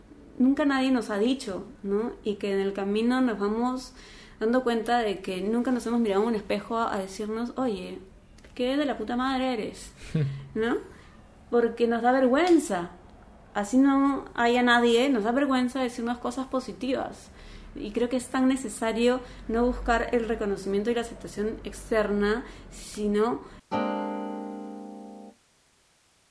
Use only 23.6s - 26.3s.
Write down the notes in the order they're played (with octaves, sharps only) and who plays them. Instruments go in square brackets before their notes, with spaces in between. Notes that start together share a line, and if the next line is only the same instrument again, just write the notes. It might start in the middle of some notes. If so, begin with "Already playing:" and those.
[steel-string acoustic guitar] G#3 A#3 C4 D4 G4 A4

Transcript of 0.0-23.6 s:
nunca nadie nos ha dicho, ¿no? Y que en el camino nos vamos dando cuenta de que nunca nos hemos mirado en un espejo a decirnos, oye, qué de la puta madre eres, ¿no? Porque nos da vergüenza. Así no haya nadie, nos da vergüenza decirnos cosas positivas. Y creo que es tan necesario no buscar el reconocimiento y la aceptación externa, sino